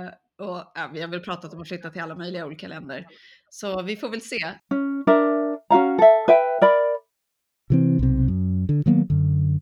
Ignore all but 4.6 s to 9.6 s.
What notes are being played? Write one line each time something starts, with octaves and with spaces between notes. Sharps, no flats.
C#4
D4 A#4 E5
C#4 F#4 F5 A#5
A4 E5
B4 E5 G5
A#4 D5 B5
C3 E3 C4
B1 C3
F#2
D3
D#3 F#3 A#3 B3
F#2 D3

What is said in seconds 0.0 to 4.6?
Och ja, vi har väl pratat om att flytta till alla möjliga olika länder. Så vi får väl se.